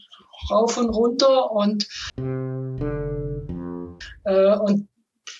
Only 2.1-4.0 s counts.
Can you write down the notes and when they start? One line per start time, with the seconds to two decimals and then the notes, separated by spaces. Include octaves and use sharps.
2.18 C3
2.78 F1 D3
3.49 F2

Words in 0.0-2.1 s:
rauf und runter und,